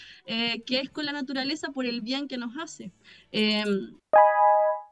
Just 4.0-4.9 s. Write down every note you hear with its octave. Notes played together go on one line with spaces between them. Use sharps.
D#5 G#5 B5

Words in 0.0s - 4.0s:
eh, que es con la naturaleza por el bien que nos hace. Eh,